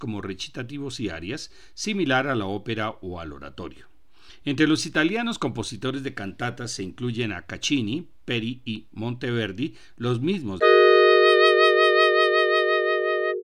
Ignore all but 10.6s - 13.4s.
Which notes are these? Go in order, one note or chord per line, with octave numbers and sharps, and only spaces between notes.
F#4 G#4 A#4 D#5